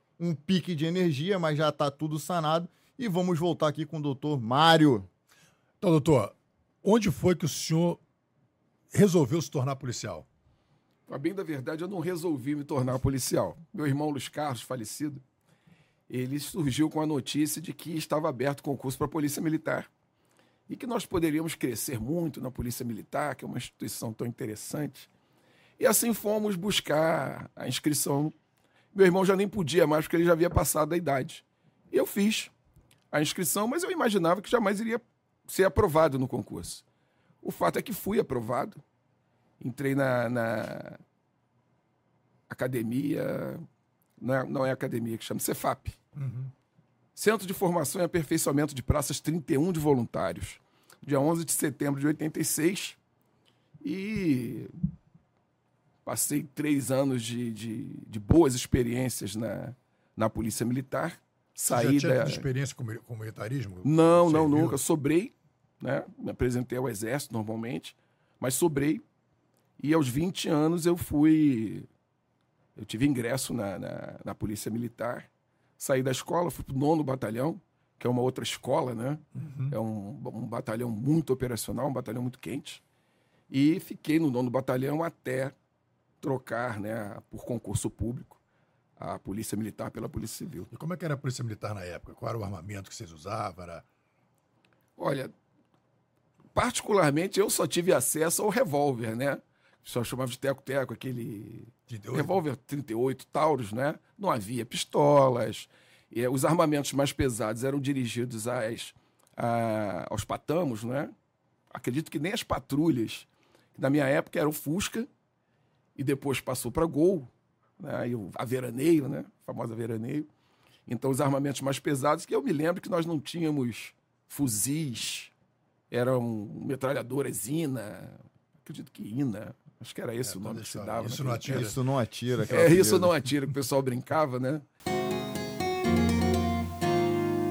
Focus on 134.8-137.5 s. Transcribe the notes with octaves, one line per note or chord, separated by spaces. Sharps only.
C3 D#3 G#3 F#4
G#4
G#4
F#4
F2 D#3 A#3 F4
G#4
A#4
F#4
F4
G#2 D#3 A#3 D#4 F4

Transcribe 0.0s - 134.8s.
um pique de energia, mas já tá tudo sanado. E vamos voltar aqui com o doutor Mário. Então, doutor, onde foi que o senhor resolveu se tornar policial? A bem da verdade, eu não resolvi me tornar policial. Meu irmão Luiz Carlos, falecido, ele surgiu com a notícia de que estava aberto concurso para a Polícia Militar e que nós poderíamos crescer muito na Polícia Militar, que é uma instituição tão interessante. E assim fomos buscar a inscrição. Meu irmão já nem podia mais, porque ele já havia passado a idade. Eu fiz a inscrição, mas eu imaginava que jamais iria ser aprovado no concurso. O fato é que fui aprovado entrei na, na academia, não é, não é academia que chama, Cefap. Uhum. Centro de Formação e Aperfeiçoamento de Praças 31 de Voluntários, dia 11 de setembro de 86. E passei três anos de, de, de boas experiências na, na Polícia Militar. Saí Você já tinha da... experiência com, com militarismo? Não, não, nunca. Sobrei, né? Me apresentei ao Exército normalmente, mas sobrei e aos 20 anos eu fui. Eu tive ingresso na, na, na Polícia Militar, saí da escola, fui para o nono batalhão, que é uma outra escola, né? Uhum. É um, um batalhão muito operacional, um batalhão muito quente. E fiquei no nono batalhão até trocar, né, por concurso público, a Polícia Militar pela Polícia Civil. E como é que era a Polícia Militar na época? Qual era o armamento que vocês usavam? Era... Olha, particularmente eu só tive acesso ao revólver, né? Só chamava de teco-teco, aquele 38. revólver 38 Taurus, né? Não havia pistolas. E, os armamentos mais pesados eram dirigidos às, a, aos patamos, né? Acredito que nem as patrulhas, que na minha época era o Fusca, e depois passou para Gol, né? e o, a Veraneio, né? A famosa Veraneio. Então, os armamentos mais pesados, que eu me lembro que nós não tínhamos fuzis, eram metralhadoras Zina, acredito que INA, acho que era esse É, o nome toda que se dava. Isso naquele não atira. tempo. Isso não atira. aquela É, isso não atira, que o pessoal brincava, né?